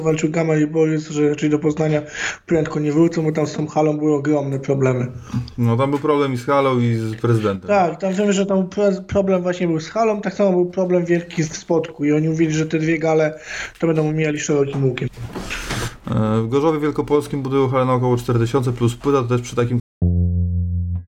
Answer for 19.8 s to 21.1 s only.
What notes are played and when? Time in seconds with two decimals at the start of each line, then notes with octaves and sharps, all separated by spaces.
20.02 F2